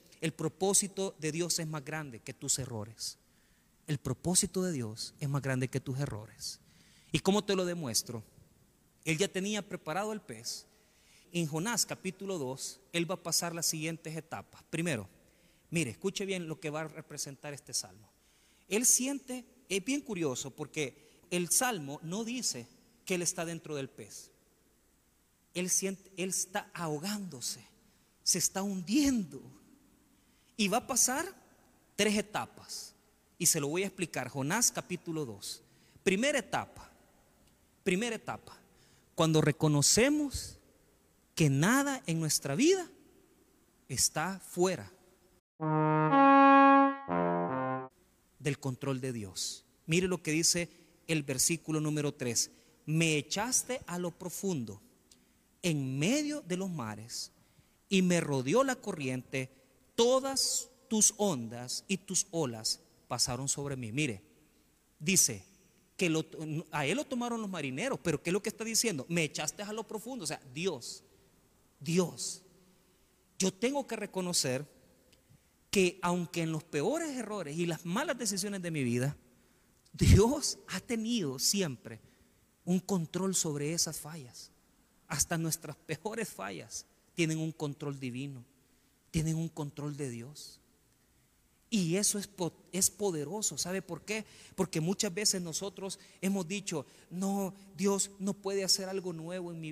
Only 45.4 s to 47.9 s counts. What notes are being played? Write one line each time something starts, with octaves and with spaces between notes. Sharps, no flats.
D#3
C#4
F2
C3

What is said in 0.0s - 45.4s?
el propósito de Dios es más grande que tus errores. El propósito de Dios es más grande que tus errores. ¿Y cómo te lo demuestro? Él ya tenía preparado el pez. En Jonás capítulo 2, él va a pasar las siguientes etapas. Primero, mire, escuche bien lo que va a representar este salmo. Él siente, es bien curioso porque el salmo no dice que él está dentro del pez. Él, está ahogándose, se está hundiendo. Y va a pasar tres etapas. Y se lo voy a explicar. Jonás capítulo 2. Primera etapa. Primera etapa. Cuando reconocemos que nada en nuestra vida está fuera